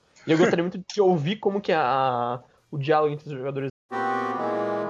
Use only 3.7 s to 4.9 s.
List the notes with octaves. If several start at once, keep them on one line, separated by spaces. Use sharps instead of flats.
A#2 B3 C4 F#4 G4
A#2 E3 G#3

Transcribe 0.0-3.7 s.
E eu gostaria muito de ouvir como que é a, o diálogo entre os jogadores